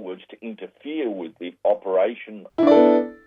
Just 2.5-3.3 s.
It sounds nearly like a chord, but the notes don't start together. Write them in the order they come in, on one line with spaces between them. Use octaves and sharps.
E4 D4 D5 A4 B3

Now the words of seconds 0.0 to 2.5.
words, to interfere with the operation